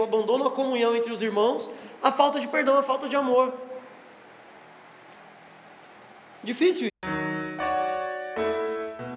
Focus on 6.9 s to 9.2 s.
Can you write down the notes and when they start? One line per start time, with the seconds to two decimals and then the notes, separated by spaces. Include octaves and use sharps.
7.03 D#3 F#3
7.59 F#4 C#5 D5 F#5
8.36 A3 E4
8.99 B2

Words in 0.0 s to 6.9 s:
o abandono à comunhão entre os irmãos, a falta de perdão, a falta de amor. Difícil